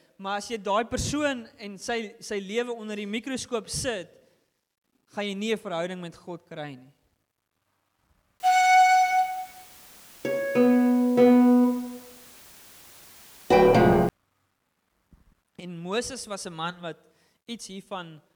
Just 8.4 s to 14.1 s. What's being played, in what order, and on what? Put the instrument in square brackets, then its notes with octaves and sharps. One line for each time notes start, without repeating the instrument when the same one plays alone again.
[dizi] F#5
[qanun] C#5
B3
B3
[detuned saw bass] D1 [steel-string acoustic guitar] F#4 B4 G5
[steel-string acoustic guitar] C3 F3 G#3